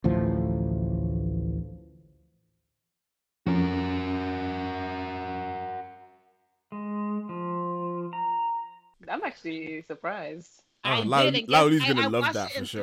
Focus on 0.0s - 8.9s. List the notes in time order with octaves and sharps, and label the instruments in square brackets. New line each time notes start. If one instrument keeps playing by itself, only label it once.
[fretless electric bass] A1 D2 A2 F3
[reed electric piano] F2 C#4 [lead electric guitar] F#4 A#4
[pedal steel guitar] G#3
F3
A#5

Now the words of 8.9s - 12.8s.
Did. I'm actually surprised. I Oh, Lau- did. and Lauli's guess- I- gonna I love watched that it for in sure.